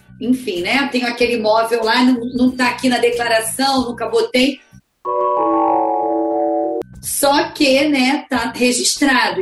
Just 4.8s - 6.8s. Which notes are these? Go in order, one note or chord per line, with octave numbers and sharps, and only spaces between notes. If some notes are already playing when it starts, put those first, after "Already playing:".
F#4 B4 D5 B5 C#6
B5 C#6
E4 A4 D5 G#5 A#5
G5 A5
F4 A4 C#5 F#5 G#5
E4 A4 D5
E4 A4 D5 F#5
F#4 A#4